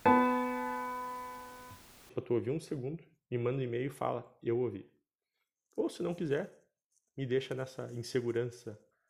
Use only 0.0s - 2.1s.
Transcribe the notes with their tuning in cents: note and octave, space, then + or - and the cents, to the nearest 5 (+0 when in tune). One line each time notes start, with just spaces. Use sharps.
B3 +20 A5 -25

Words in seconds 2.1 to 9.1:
para tu ouvir um segundo me manda um e-mail e fala eu ouvi ou se não quiser me deixa nessa insegurança